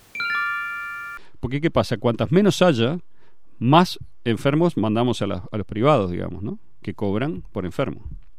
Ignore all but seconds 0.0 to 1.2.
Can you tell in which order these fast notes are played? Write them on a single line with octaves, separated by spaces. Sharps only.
D7 F6 F7 A6 D6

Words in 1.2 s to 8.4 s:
Porque, ¿qué pasa? Cuantas menos haya, más enfermos mandamos a, la- a los privados, digamos, ¿no? Que cobran por enfermo.